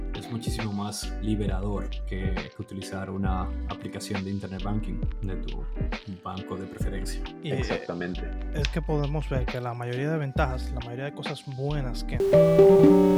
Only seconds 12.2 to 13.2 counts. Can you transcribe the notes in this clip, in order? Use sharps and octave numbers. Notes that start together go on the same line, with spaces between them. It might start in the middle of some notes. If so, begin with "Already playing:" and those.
Already playing: G4
E3 D5
G4
F#3
E3 D4
F#3